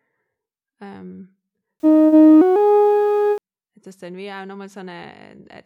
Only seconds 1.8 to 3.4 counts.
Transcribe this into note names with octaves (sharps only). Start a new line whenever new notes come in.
D#4
D#4
F#4
G#4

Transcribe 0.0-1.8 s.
Ähm,